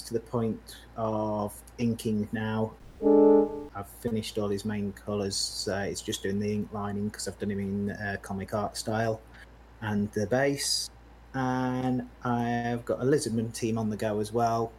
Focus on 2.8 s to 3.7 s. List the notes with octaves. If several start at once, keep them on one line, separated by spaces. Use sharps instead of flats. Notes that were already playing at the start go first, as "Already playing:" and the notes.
G#3 D4 A4